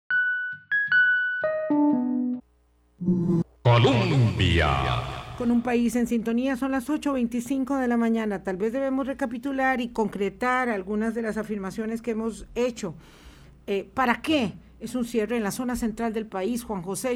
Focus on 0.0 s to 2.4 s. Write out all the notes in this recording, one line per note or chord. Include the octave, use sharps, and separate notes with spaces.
F#6
G#6
F#6
D#5
D4
B3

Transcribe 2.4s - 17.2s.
Colombia con un país en sintonía. Son las 8.25 de la mañana. Tal vez debemos recapitular y concretar algunas de las afirmaciones que hemos hecho. Eh, ¿Para qué es un cierre en la zona central del país, Juan José?